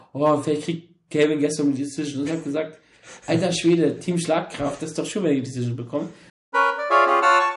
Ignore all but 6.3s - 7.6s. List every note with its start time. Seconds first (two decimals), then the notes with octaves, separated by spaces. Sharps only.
6.54 C#4 A#4 B4 B5
6.78 D5
6.90 F4 G#4 C#5 D5 E5 F5
7.07 C#4 F4 G4 G#4
7.22 F4 C#5 F#5 A5 E6 F6
7.39 A5 C#6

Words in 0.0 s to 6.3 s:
oh, vielleicht kriegt Kevin gestern die Decision. Und ich habe gesagt, alter Schwede, Team Schlagkraft, das ist doch schön, wenn ihr die Decision bekommt.